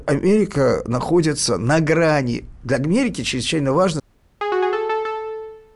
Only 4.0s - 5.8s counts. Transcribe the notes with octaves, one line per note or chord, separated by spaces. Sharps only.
G#4
F#4
G#4
A4
A4
A4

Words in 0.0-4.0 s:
Америка находится на грани. Для Америки чрезвычайно важно